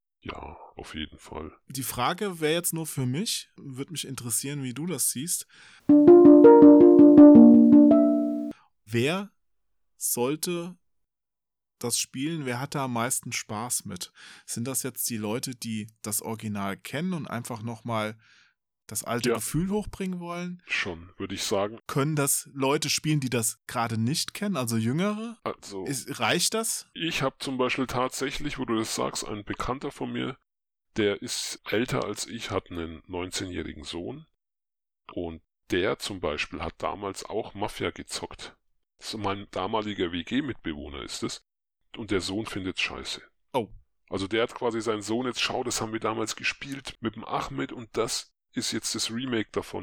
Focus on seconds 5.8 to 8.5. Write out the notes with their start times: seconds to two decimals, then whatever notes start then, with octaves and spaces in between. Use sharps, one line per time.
5.89 D4
6.08 F4
6.25 D4
6.44 A#4
6.62 D4
6.80 F4
6.99 D4
7.18 D4
7.35 A#3
7.54 A#3
7.73 D4
7.91 E5